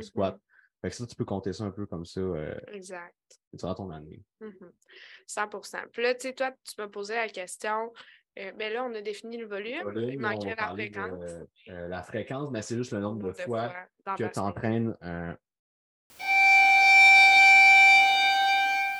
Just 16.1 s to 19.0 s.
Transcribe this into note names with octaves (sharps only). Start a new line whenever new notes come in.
F#5 G5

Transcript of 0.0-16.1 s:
mmh squat. Fait que ça, tu peux compter ça un peu comme ça. Euh, exact. Durant ton année. 100% mmh Puis là, tu sais, toi, tu m'as posé la question. Euh, ben là, on a défini le volume. il manquait la fréquence. la fréquence, mais c'est juste le nombre de, fois, que tu entraînes un,